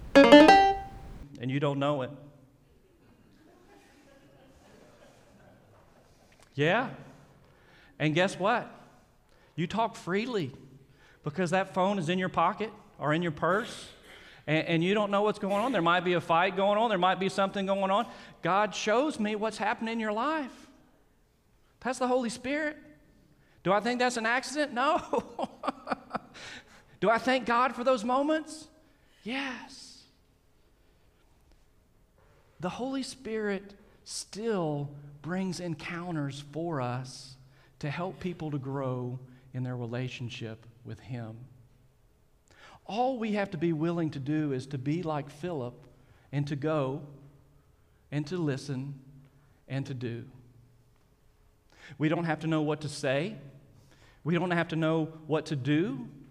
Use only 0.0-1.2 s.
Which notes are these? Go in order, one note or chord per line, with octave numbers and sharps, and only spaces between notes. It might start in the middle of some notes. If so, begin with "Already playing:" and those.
C#4
A#3
D4
D#4
G4